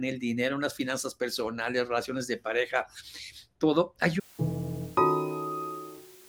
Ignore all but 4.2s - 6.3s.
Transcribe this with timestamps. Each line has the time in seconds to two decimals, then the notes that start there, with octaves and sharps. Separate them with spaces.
4.39 F1 E3
4.97 D#3 C#4 F4 F#4 A4 A5 D#6